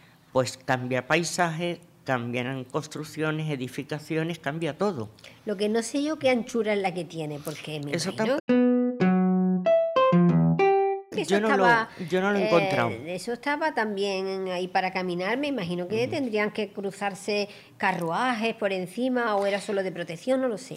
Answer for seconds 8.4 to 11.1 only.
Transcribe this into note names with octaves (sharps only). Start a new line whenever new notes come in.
B3
F#3
E5
C5
F3
E2
G4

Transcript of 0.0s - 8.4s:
pues cambia paisaje, cambian construcciones, edificaciones, cambia todo. Lo que no sé yo qué anchura es la que tiene, porque me eso imagino